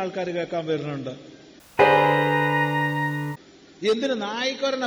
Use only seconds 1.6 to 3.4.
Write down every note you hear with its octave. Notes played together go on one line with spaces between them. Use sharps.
D3 G#4 B4 C5 D5 A#5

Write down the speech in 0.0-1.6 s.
ആൾക്കാർ കേൾക്കാൻ വരുന്നുണ്ട്.